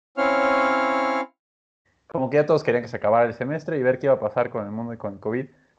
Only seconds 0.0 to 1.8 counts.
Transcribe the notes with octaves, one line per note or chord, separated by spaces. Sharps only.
C4 C#4 E4 C#5 F5 F6